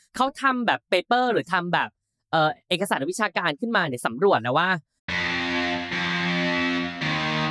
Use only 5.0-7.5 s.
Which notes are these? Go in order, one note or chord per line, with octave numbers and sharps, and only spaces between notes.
F2
F2
D#2 D#3